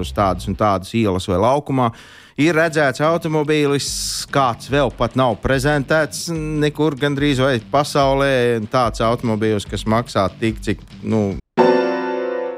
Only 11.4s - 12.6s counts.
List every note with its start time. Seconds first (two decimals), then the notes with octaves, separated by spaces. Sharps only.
11.57 F#3 C4 F4 B4 D5 A5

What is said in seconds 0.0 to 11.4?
uz tādas un tādas ielas vai laukumā, ir redzēts automobīlis, kāds vēl pat nav prezentēts nekur gandrīz vai pasaulē. Tāds automobīlis, kas maksā tik, cik, nu,